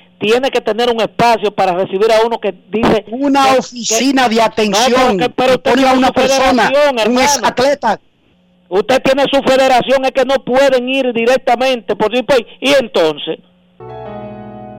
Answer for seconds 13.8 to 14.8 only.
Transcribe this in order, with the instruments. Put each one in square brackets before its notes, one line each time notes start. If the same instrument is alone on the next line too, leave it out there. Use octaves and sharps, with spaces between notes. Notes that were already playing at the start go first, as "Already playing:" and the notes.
Already playing: [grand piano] B1 F#4 A4
E5 G#5
A2 G#3 D#5 F#5